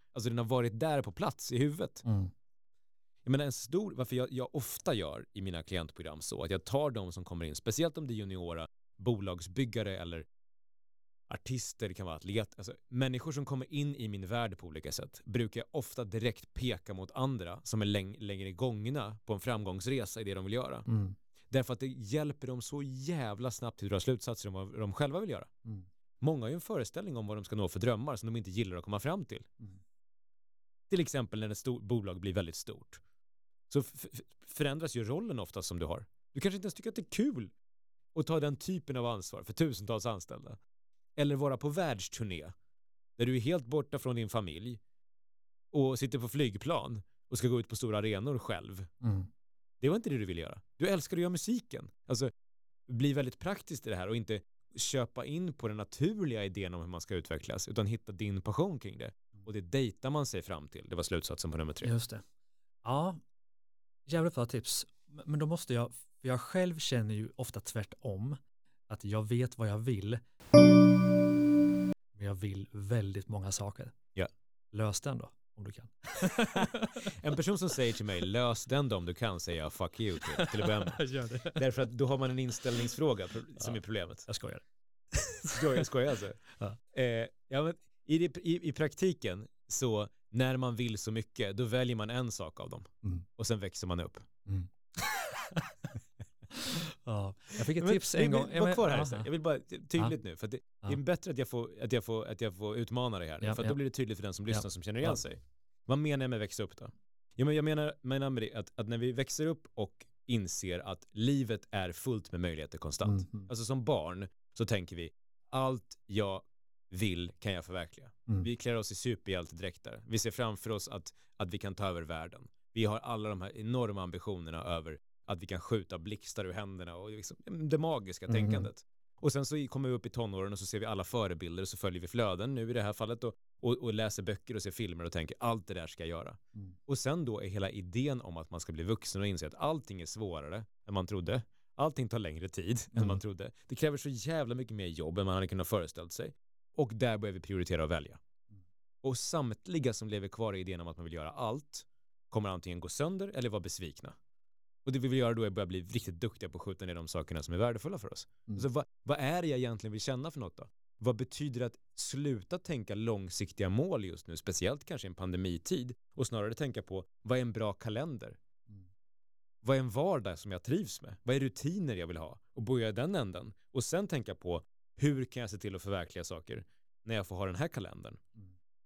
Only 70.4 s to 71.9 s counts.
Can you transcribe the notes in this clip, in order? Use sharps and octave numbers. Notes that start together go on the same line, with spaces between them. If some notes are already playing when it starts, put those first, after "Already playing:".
B2 F#3 D4 D5